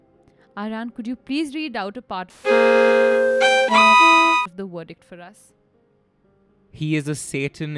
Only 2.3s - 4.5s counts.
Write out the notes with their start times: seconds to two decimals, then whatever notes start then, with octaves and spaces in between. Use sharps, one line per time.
2.45 A#3 G#4 C5
3.41 G5
3.70 A3 B5 D#6
3.99 E4